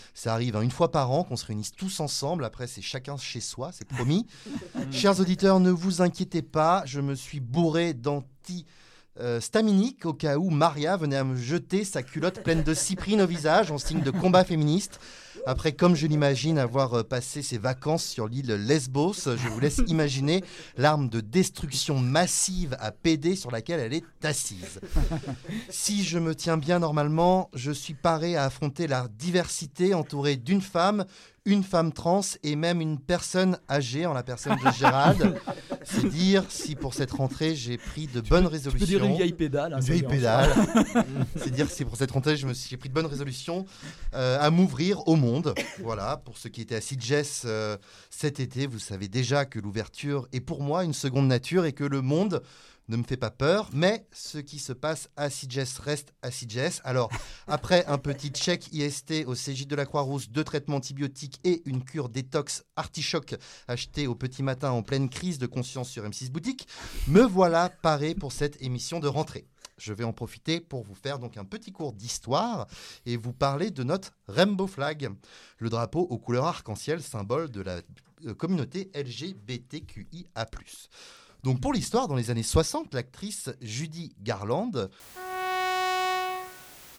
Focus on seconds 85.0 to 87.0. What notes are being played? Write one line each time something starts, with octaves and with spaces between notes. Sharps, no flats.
F#4